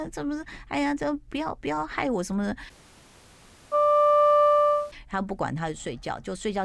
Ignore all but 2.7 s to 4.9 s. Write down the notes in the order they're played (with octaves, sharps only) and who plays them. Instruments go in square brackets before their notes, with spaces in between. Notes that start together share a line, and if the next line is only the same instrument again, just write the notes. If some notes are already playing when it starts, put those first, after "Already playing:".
[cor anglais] D5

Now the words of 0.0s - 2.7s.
这不是？哎呀，这不要不要害我什么的。